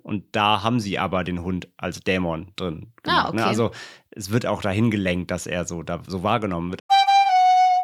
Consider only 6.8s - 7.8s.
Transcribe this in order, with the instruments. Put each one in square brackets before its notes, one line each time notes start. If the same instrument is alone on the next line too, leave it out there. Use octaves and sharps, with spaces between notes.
[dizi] G5
G5
G5
F#5